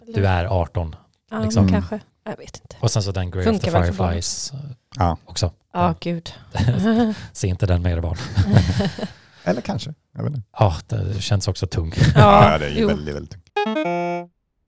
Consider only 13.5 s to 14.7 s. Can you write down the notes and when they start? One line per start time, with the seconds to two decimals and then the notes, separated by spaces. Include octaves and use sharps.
13.56 G#4
13.66 A3
13.75 D#4
13.85 F3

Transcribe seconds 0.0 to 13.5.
du är 18. Ja, liksom. kanske. Jag vet inte. Och sen så den of the Funkar för barn. Fireflies eh, Ja, också. Ja, gud. Se inte den med era barn. eller kanske. Jag vet inte. Ja, det känns också tung. Ja, det är väldigt, väldigt tungt.